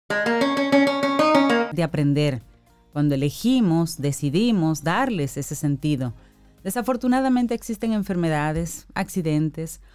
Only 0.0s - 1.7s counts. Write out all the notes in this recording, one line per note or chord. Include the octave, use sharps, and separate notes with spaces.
G#3
A#3
C#4
C#4
C#4
C#4
C#4
D#4
C#4
A#3